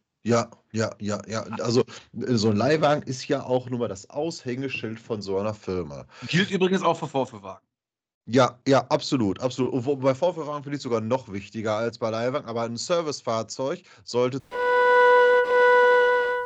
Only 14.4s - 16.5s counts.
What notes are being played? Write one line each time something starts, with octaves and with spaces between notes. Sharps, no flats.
B4
B4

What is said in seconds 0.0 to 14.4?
Ja, ja, ja, ja. Also äh, so ein Leihwagen ist ja auch nur mal das Aushängeschild von so einer Firma. Gilt übrigens auch für Vorführwagen. Ja, ja, absolut, absolut. Und bei Vorführwagen finde ich sogar noch wichtiger als bei Leihwagen, aber ein Servicefahrzeug sollte